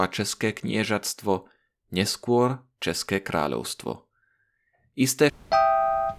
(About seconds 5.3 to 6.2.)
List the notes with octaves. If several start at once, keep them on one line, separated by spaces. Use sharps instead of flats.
E5 G5 D#6